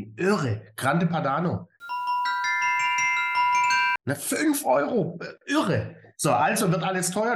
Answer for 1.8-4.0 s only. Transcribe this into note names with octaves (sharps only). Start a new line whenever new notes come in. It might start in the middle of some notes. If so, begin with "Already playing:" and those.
Already playing: F6
B5
B5
F6 G6 B6
F6 A6 C7
B5 C7 E7
B5 D7 F7
F6 C7 E7
F6
B5
B5 D7
E7
G6 D7 F7